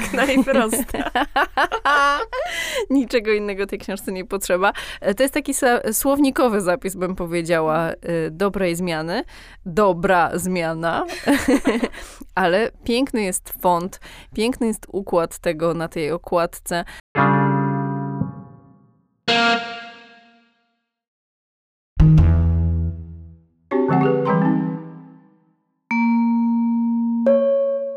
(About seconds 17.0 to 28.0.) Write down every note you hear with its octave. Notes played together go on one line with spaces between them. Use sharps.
C#3 G3 D4 F4 G#4 A4
A#3
D#3
E2
C4 D4 F#4 G4 C#5
D3 F3 G#3 C4 F#5
G4 G#4 B4
E3 G3 G#3 G5 A#5 C6
C4 D#4
A#3
C#5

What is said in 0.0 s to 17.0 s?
Piękna i prosta. Niczego innego tej książce nie potrzeba. E, to jest taki słownikowy zapis, bym powiedziała, e, dobrej zmiany. Dobra zmiana. Ale piękny jest font, piękny jest układ tego na tej okładce.